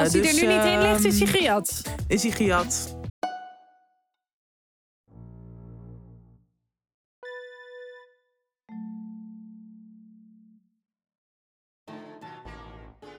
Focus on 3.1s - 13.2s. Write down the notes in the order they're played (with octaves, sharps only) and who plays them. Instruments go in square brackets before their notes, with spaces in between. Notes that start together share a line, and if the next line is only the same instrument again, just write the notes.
[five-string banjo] F#5
[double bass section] A#1
[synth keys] B4 A6
[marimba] F#3 A3
[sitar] D3 [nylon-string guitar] D#3 F3 A3
[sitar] D#2 F#3 F4 [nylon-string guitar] B2 A5
[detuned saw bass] A1 [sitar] D#3 A#3 A#4
[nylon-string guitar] D3 [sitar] B3 F4 G#4